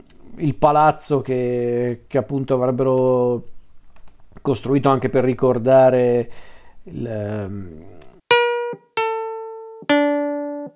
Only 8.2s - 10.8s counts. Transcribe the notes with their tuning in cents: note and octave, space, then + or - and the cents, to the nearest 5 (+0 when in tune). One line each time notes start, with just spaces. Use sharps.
A#4 +45
A4 +25
D4 -20